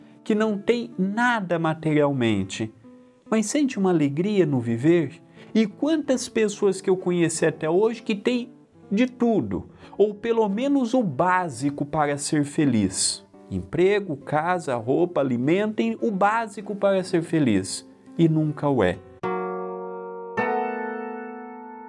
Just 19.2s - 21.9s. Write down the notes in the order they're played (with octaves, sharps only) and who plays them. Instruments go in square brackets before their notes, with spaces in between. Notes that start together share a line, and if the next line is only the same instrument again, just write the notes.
[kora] F#3 [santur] A#3
[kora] A3 B3 [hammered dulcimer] A4 F#5 A#5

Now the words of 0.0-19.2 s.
que não têm nada materialmente, mas sente uma alegria no viver? E quantas pessoas que eu conheci até hoje que têm de tudo, ou pelo menos o básico para ser feliz? Emprego, casa, roupa, alimentem o básico para ser feliz e nunca o é.